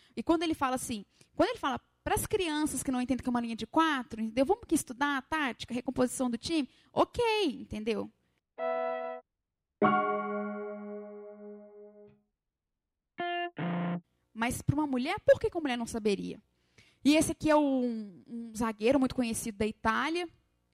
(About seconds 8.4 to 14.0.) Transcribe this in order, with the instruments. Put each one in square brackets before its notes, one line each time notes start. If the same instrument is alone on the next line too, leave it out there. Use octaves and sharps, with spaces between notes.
[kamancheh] B3 E5
[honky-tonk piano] G#3 F#5 C#6 F6
[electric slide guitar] F4
D3 D#3 F3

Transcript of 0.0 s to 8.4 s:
E quando ele fala assim, quando ele fala para as crianças que não entendem que é uma linha de quatro, entendeu? Vamos que estudar a tática, a recomposição do time? Ok, entendeu?